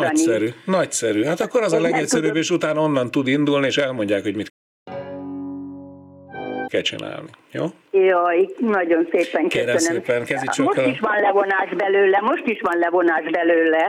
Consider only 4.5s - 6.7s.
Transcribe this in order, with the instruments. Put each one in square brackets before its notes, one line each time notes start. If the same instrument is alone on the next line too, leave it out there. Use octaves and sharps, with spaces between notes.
[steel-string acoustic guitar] F#2 C#3
[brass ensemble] G#1 B2 G5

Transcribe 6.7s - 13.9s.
kell csinálni. Jó? Jaj, nagyon szépen Kérem köszönöm. szépen, csak Most is van levonás belőle, most is van levonás belőle.